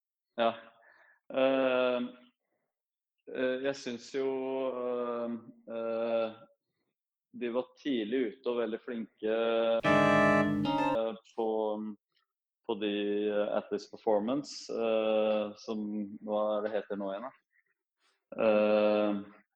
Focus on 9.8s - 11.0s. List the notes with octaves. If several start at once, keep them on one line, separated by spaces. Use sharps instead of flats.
G#2 D3 D#3 G#3 D4 D5 E5 G5
C#4 D#4 C6
C5 A5